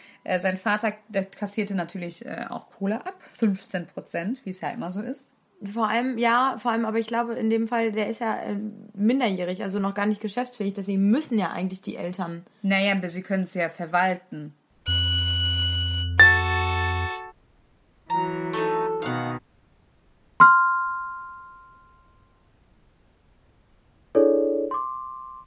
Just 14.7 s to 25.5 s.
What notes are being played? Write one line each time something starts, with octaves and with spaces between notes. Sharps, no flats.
F2 F#6
F#4 A4 A6
E3 F#3 A#5
A3 D#4 A4
B2 D#3 F5 F#5
C6 F6
D4 E4 G#4 A4 C#5 D5
C6 D6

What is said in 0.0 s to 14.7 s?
Äh, sein Vater kassierte natürlich äh, auch Kohle ab. 15 Prozent, wie es ja immer so ist. Vor allem, ja, vor allem, aber ich glaube, in dem Fall, der ist ja ähm, minderjährig, also noch gar nicht geschäftsfähig, deswegen müssen ja eigentlich die Eltern. Naja, aber sie können es ja verwalten.